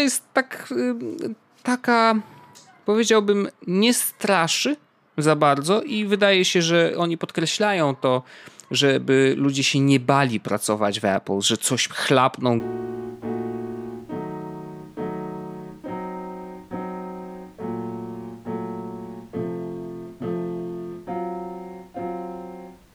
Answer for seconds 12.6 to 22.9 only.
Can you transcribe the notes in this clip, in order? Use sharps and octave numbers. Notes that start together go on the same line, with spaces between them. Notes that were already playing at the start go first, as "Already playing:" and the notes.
Already playing: A#2 A3 D#4 F#4
A#2 A3 D#4 F#4
D#3 F#3 A3 D#4
D#3 F#3 A3 D#4
F#3 C4 D#4
F#3 C4 D#4
A#2 F#3 A3
A#2 F#3 A3
C3 F3 A3
C3 F3 A3
F#3 C4 F4
F#3 C4 F4